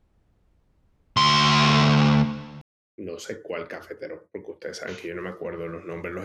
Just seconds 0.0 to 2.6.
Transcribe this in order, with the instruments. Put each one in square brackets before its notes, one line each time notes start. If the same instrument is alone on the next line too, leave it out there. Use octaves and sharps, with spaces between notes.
[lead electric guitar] D2 C6